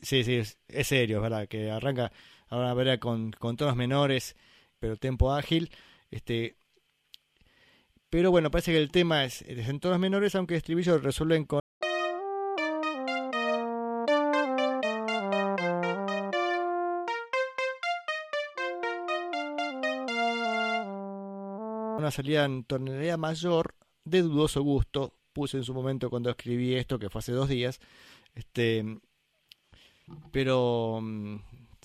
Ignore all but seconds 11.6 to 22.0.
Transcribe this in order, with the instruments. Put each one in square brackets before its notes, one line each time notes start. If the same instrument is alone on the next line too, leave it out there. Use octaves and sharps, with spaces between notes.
[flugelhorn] F4 [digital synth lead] D#5
[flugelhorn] G4
[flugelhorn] D#4 [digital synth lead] D5
[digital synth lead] D#5
[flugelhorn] C4
[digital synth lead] F5
[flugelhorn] A#3 [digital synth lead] D#5
[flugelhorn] D4 [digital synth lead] D5
[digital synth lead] C5
[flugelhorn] C4
[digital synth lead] D5
[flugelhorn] A3 [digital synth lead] D#5
[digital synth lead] F5
[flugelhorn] G3
[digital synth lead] D#5
[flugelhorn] F3 [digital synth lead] C5
[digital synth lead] A#4
[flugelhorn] G3
[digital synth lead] D#5
[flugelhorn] F4 [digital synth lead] D5
[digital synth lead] A#4
C5
C5
F5
D#5
D5
[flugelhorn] F4 [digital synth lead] C5
[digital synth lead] A#4
D#5
[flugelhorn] D4 [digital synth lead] F5
[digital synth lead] F5
[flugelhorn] C4
[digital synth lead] D#5
[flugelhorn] A#3 [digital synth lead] F5
[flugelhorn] A3
G3
A3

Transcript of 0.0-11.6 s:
Sí, sí, es, serio, es verdad. Que arranca ahora verá con, con tonos menores, pero tempo ágil. Este, pero bueno, parece que el tema es, en tonos menores, aunque el estribillo resuelven con